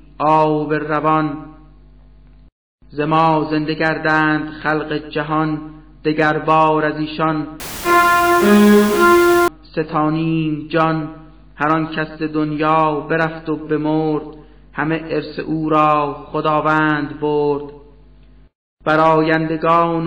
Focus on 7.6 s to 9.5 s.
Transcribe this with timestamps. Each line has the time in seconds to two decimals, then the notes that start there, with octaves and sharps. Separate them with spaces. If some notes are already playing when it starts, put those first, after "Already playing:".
7.84 F4
8.40 G#3
8.92 F4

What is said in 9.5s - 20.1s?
ستانیم جان. هر آن کس دنیا برفت و بمرد همه ارث او را خداوند برد. برایندگان